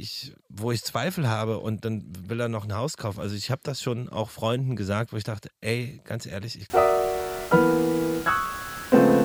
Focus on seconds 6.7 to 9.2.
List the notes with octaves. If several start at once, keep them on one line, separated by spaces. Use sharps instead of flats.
F#4 A#4 D5 E5 D#6
E3 A#3 B3 B5 F6
C#6 D#6 E6 F#6 G#6
C#3 F3 G#3 A3 B3 C4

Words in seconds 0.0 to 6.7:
ich, wo ich Zweifel habe und dann will er noch ein Haus kaufen. Also ich habe das schon auch Freunden gesagt, wo ich dachte, ey, ganz ehrlich, ich